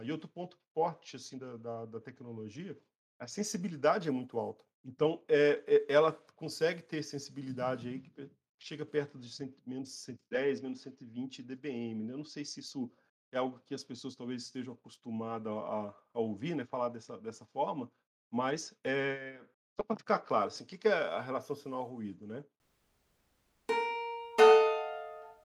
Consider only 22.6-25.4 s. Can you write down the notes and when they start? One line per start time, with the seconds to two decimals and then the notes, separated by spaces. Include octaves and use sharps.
23.69 A#4
24.38 A4 D#5 F5 F#5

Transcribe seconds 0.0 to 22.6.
E outro ponto forte, assim, da, da, da tecnologia, a sensibilidade é muito alta. Então, é, é, ela consegue ter sensibilidade aí que chega perto de menos 110, menos 120 dBm. Né? Eu não sei se isso é algo que as pessoas talvez estejam acostumadas a, a ouvir, né, falar dessa, dessa forma, mas é, só para ficar claro, assim, o que, que é a relação sinal-ruído, né?